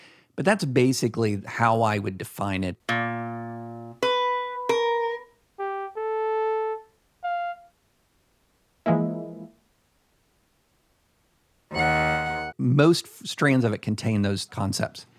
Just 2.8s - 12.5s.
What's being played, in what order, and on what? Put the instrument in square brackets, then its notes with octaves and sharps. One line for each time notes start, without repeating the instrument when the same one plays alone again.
[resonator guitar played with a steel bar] A#2
B4
A#4
[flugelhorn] G4
A4
F5
[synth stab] E3 F3 G#3 A#3 E4
[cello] D#2 F#5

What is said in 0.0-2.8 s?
But that's basically how I would define it.